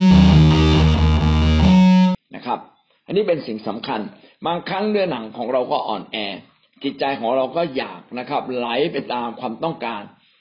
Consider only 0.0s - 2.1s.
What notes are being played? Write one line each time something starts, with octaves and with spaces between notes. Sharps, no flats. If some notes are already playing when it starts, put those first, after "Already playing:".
Already playing: F#3
D#2
D#3
D#2
D#2
D#2
D#2
D#3
F#3